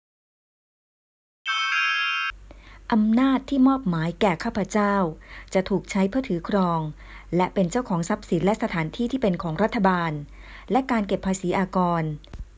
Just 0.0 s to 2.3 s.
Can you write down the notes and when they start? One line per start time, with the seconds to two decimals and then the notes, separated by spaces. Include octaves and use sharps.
1.46 C#6 E6 G6 C#7 E7 G7
1.72 F6 G#6 C7 D7 D#7 F7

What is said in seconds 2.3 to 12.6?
อำนาจที่มอบหมายแก่ข้าพเจ้าจะถูกใช้เพื่อถือครองและเป็นเจ้าของทรัพย์สินและสถานที่ที่เป็นของรัฐบาลและการเก็บภาษีอากร